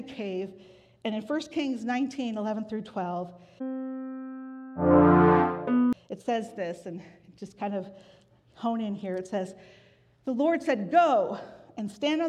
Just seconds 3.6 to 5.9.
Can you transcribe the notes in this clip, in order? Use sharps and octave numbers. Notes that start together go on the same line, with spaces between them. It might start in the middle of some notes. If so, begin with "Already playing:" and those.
Already playing: C4
F2 D3 F3
B3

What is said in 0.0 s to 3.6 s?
a cave. And in 1 Kings 19, 11 through 12,